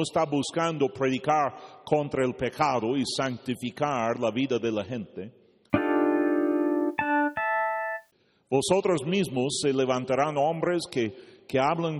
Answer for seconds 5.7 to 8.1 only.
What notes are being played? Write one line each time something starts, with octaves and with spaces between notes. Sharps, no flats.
D4 D#4 F4 G4 A4
D4 A5
E5 A5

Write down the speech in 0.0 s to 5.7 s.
está buscando predicar contra el pecado y santificar la vida de la gente.